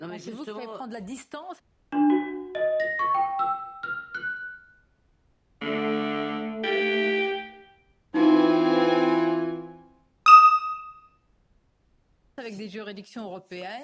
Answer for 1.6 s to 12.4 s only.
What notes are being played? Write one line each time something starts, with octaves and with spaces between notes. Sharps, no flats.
D4
F#4
D#5
A#6
C#6
G5
E6
F6
F#6
D3 A3
G4
E3 C4 D#4 F4 G#5
D#6 E7